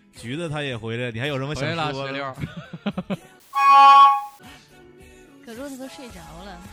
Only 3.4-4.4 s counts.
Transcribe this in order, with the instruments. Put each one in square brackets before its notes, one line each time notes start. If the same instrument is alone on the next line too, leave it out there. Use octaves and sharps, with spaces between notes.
[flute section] G#5 C#6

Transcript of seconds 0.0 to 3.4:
橘子他也回来，你还有什么想说的？